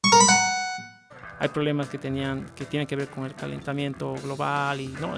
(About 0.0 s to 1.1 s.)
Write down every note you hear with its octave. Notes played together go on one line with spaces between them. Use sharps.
C#6
A#4
B5
F#5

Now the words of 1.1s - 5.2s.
hay problemas que, tenían, que tienen que ver con el calentamiento global y ¿no?